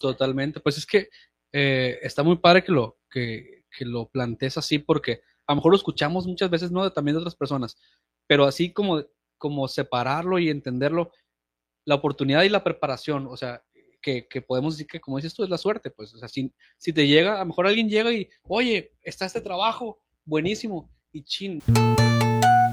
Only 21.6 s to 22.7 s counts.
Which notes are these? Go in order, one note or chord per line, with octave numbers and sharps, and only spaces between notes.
A#2
A4
A#2 D5
A4
F#5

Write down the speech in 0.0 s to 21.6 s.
Totalmente. Pues es que eh, está muy padre que lo, que, que lo plantees así, porque a lo mejor lo escuchamos muchas veces, ¿no? También de otras personas, pero así como, como separarlo y entenderlo, la oportunidad y la preparación, o sea, que, podemos decir que, como dices tú, es la suerte, pues, o sea, si, si te llega, a lo mejor alguien llega y, oye, está este trabajo, buenísimo, y chin,